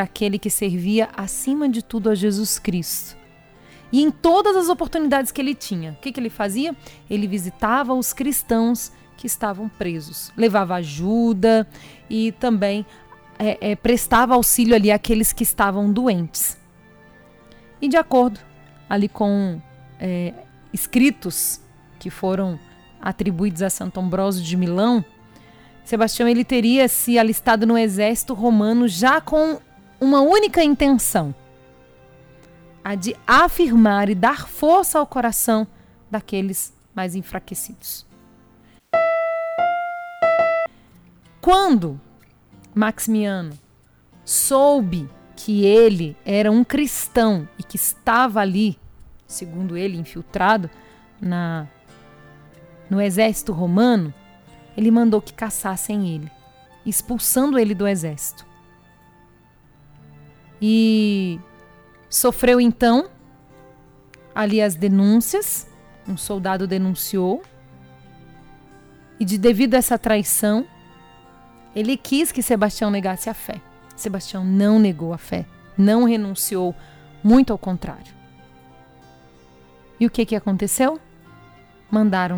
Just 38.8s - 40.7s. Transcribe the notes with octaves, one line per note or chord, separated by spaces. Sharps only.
E5
F5
E5
E5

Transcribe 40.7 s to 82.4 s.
Quando Maximiano soube que ele era um cristão e que estava ali, segundo ele, infiltrado na no exército romano, ele mandou que caçassem ele expulsando ele do exército. E sofreu então ali as denúncias um soldado denunciou. E de devido a essa traição, ele quis que Sebastião negasse a fé. Sebastião não negou a fé, não renunciou, muito ao contrário. E o que, que aconteceu? Mandaram